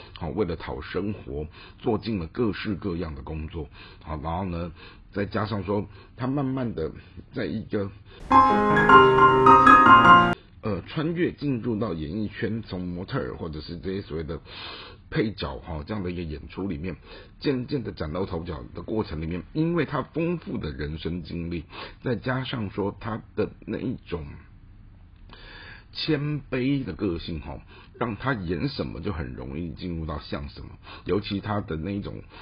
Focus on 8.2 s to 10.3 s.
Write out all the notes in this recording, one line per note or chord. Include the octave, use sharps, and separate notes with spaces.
C4 G#5 C6
G#3
D#3
G#6
C3 C6 F6
C3
C6 F6
C3
C4 A#5 D#6
C4 D#6 G#6
A#2 C6 F6
F3 C6 F6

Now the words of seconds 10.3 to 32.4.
呃，穿越进入到演艺圈，从模特儿或者是这些所谓的配角哈这样的一个演出里面，渐渐的崭露头角的过程里面，因为他丰富的人生经历，再加上说他的那一种。谦卑的个性哈，让他演什么就很容易进入到像什么。尤其他的那种